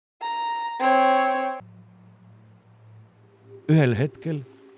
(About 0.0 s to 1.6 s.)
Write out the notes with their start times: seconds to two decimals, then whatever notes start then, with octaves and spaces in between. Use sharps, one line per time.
0.21 A#5
0.80 C4 C#5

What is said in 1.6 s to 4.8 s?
ühel hetkel